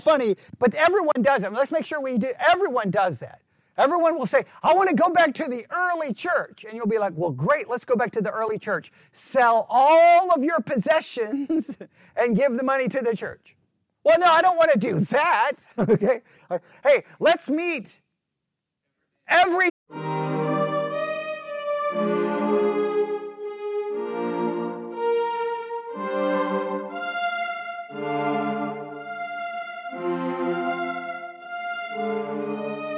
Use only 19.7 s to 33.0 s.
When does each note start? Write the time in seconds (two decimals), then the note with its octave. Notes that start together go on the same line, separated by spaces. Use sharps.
19.91 D#3 G3 C4 A#4
20.41 D5
20.91 D#5
21.42 D5
21.91 F3 G#3 D4
22.42 G#4
23.42 G#4
23.91 F3 A#3 D4 A#4
24.92 A#4
25.91 G3 D4 C5
26.92 F5
27.91 D3 G#3 D4 F5
28.92 F5
29.92 F3 C4
30.41 F5
31.41 F5
31.92 D3 G#3 D4
32.41 D#5